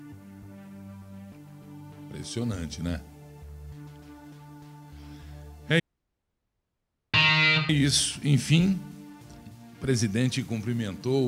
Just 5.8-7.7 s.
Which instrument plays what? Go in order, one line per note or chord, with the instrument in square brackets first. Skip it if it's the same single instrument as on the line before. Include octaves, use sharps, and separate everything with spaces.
[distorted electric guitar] D#3